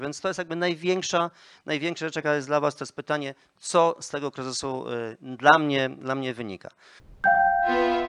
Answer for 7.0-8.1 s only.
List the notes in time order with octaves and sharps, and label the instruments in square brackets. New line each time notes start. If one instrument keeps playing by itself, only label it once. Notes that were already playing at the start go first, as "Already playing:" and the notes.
[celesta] F5 G5 G6
[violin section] B3 F4 E5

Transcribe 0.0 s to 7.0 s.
Więc to jest jakby największa, największa rzecz, jaka jest dla Was, to jest pytanie, co z tego kryzysu y, dla mnie, dla mnie wynika.